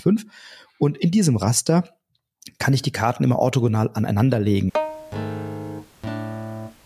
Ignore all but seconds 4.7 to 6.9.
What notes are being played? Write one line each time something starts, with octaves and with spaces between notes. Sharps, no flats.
D#4
G#2 D#3 A3
A2 D4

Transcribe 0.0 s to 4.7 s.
fünf. Und in diesem Raster kann ich die Karten immer orthogonal aneinander legen.